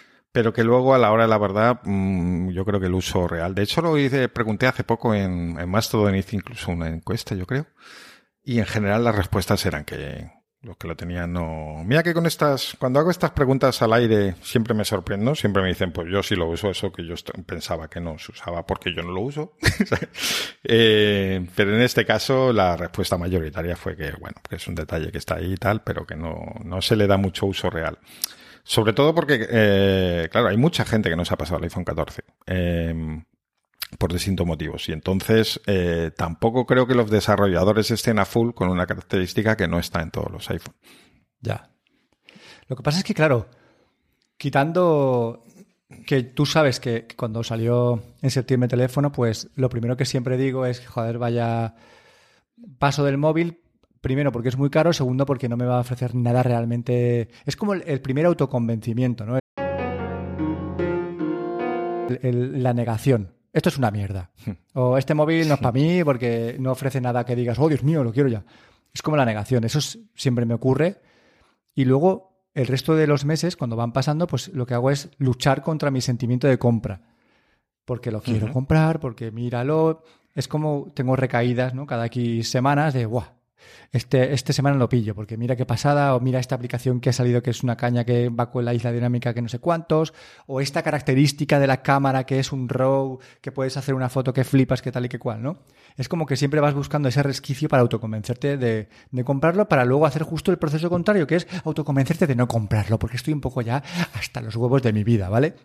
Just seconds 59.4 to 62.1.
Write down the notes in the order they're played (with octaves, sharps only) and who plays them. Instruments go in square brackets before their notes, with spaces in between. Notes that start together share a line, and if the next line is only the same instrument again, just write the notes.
[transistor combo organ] F2 C#3 F#3 [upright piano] C#4
[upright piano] B3
A#3
D#3
F3
[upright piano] D#3 [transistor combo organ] F3 A#3 F4
[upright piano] B3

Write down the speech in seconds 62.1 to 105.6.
La negación esto es una mierda. O este móvil no es para mí porque no ofrece nada que digas, oh Dios mío, lo quiero ya. Es como la negación. Eso siempre me ocurre. Y luego, el resto de los meses, cuando van pasando, pues lo que hago es luchar contra mi sentimiento de compra. Porque lo quiero uh -huh. comprar, porque míralo. Es como tengo recaídas, ¿no? Cada X semanas de, ¡guau! Este, este semana lo pillo, porque mira qué pasada, o mira esta aplicación que ha salido que es una caña que va con la isla dinámica que no sé cuántos, o esta característica de la cámara que es un RAW, que puedes hacer una foto que flipas, que tal y que cual, ¿no? Es como que siempre vas buscando ese resquicio para autoconvencerte de, de comprarlo, para luego hacer justo el proceso contrario, que es autoconvencerte de no comprarlo, porque estoy un poco ya hasta los huevos de mi vida, ¿vale?